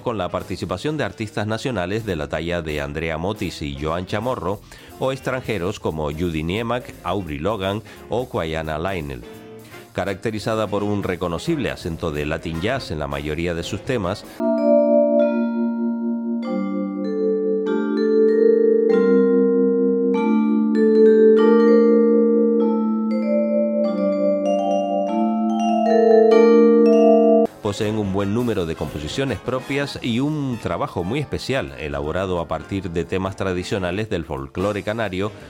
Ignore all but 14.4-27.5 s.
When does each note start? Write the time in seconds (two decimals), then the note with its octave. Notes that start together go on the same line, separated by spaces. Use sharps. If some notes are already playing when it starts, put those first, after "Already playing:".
Already playing: A#3 D4 F4 E5
14.58 D5
15.19 A#3 F4
16.42 G3 D4 F4 C5
17.05 A4
17.66 A3 D4 F4 G4
17.97 A4
18.29 A#4
18.89 G3 C4 F4 A#4
20.14 A3 D4 F4
20.75 A4
20.95 A4
21.06 G4
21.37 A3 D4 F4 A#4
21.60 A#4
21.68 C5
22.60 A3 E4
23.11 C5
23.22 D5
23.84 G3 D4 F4 C5
23.98 D5
24.12 C5
24.46 F5
24.59 G5
24.71 F5
25.07 A3 E4 F5
25.50 G5
25.60 F5
25.69 E5
25.86 A#4
25.90 A4
26.11 A4
26.31 A3 D4 F4 A#4
26.86 E5
26.93 F5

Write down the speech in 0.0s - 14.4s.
con la participación de artistas nacionales de la talla de Andrea Motis y Joan Chamorro, o extranjeros como Judy Niemak, Aubrey Logan o Quayana Lionel caracterizada por un reconocible acento de Latin jazz en la mayoría de sus temas,